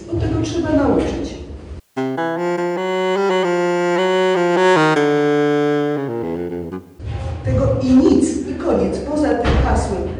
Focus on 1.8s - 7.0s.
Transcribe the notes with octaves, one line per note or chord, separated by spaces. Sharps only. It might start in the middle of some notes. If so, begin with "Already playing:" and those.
C3
E3
F3
F3
F#3
G3
F#3
F3
F#3
F3
F#3
D#3
D3
C#3
A#2
E2
F2
F2
E2
F#2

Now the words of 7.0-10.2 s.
Tego i nic, i koniec. Poza tym hasłem,